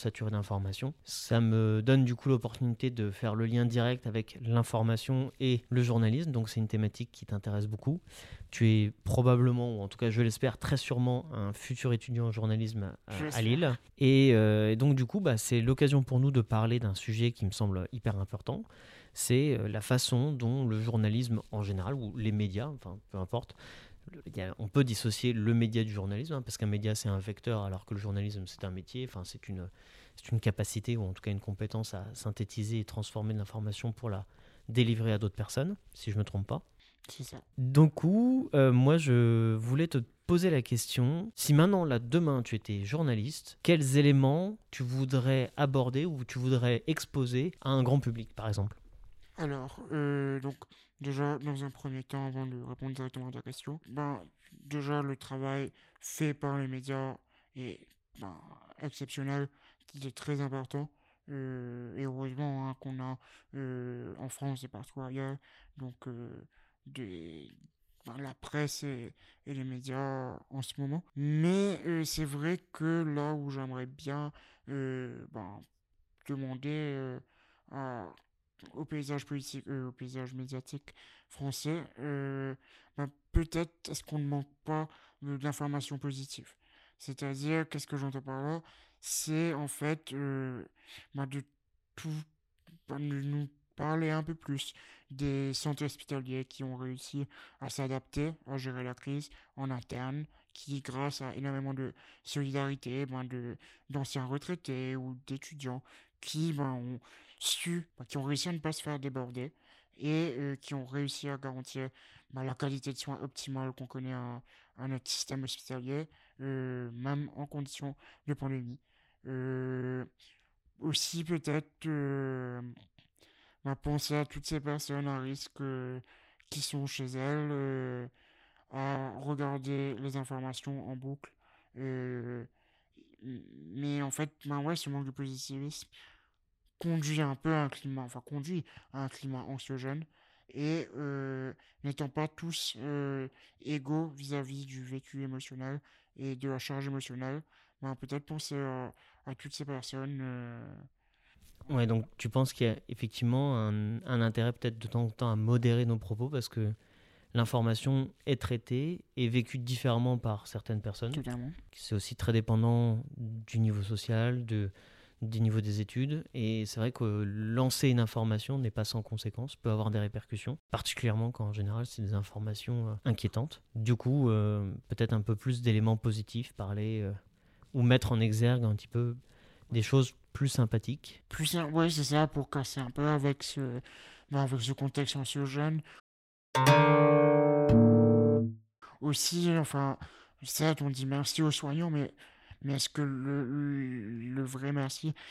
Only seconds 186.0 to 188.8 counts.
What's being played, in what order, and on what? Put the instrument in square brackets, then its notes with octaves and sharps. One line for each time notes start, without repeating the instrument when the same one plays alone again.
[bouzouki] C3
D3 D#3
[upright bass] A2 A#3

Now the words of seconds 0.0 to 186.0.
saturé d'informations. Ça me donne du coup l'opportunité de faire le lien direct avec l'information et le journalisme. Donc c'est une thématique qui t'intéresse beaucoup. Tu es probablement, ou en tout cas je l'espère très sûrement, un futur étudiant en journalisme à. Lille. Et, et donc du coup, bah, c'est l'occasion pour nous de parler d'un sujet qui me semble hyper important. C'est euh, la façon dont le journalisme en général, ou les médias, enfin peu importe, on peut dissocier le média du journalisme, hein, parce qu'un média c'est un vecteur, alors que le journalisme c'est un métier, enfin c'est une, c'est une capacité, ou en tout cas une compétence à synthétiser et transformer de l'information pour la délivrer à d'autres personnes, si je ne me trompe pas. C'est ça. Coup, euh, moi, je voulais te poser la question, si maintenant, là, demain, tu étais journaliste, quels éléments tu voudrais aborder ou tu voudrais exposer à un grand public, par exemple? Alors, euh, donc, déjà, dans un premier temps, avant de répondre directement à ta question, ben, déjà, le travail fait par les médias est ben, exceptionnel, il est très important. Euh, et heureusement hein, qu'on a euh, en France et partout ailleurs, donc des, ben, la presse et, et les médias en ce moment. Mais c'est vrai que là où j'aimerais bien ben, demander à au paysage politique, euh, au paysage médiatique français, euh, ben, peut-être est-ce qu'on ne manque pas de- d'informations positives. C'est-à-dire, qu'est-ce que j'entends par là? C'est en fait euh, ben, de tout, ben, de nous parler un peu plus des centres hospitaliers qui ont réussi à s'adapter, à gérer la crise en interne, qui, grâce à énormément de solidarité, ben, de, d'anciens retraités ou d'étudiants, qui ben, ont su, bah, qui ont réussi à ne pas se faire déborder et euh, qui ont réussi à garantir bah, la qualité de soins optimale qu'on connaît à, notre système hospitalier, euh, même en conditions de pandémie. Euh, aussi peut-être penser à toutes ces personnes à risque qui sont chez elles, à regarder les informations en boucle. Mais en fait, ben ouais, ce manque de positivisme conduit un peu à un climat, enfin conduit à un climat anxiogène et euh, n'étant pas tous euh, égaux vis-à-vis du vécu émotionnel et de la charge émotionnelle, ben, peut-être penser à, à toutes ces personnes. euh, Ouais, donc tu penses qu'il y a effectivement un, un intérêt peut-être de temps en temps à modérer nos propos parce que l'information est traitée et vécue différemment par certaines personnes. C'est aussi très dépendant du niveau social, de, du niveau des études. Et c'est vrai que lancer une information n'est pas sans conséquence, peut avoir des répercussions, particulièrement quand en général c'est des informations euh, inquiétantes. Du coup, euh, peut-être un peu plus d'éléments positifs, parler euh, ou mettre en exergue un petit peu des choses plus sympathiques. Plus, ouais, c'est ça, pour casser un peu avec ce, avec ce contexte anxiogène.